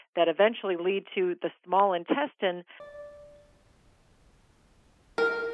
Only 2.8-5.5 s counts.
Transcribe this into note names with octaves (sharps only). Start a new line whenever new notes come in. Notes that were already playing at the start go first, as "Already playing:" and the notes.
Already playing: D5
A#4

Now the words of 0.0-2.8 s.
that eventually lead to the small intestine